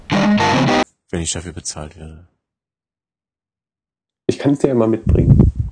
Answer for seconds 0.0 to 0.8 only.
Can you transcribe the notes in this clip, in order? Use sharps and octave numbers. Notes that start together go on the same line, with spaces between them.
D3 D#3 G3 D5
G#3
G2 D3 F4 A#4 A5
C#3 F3 B3 C4
B3 D#4 G4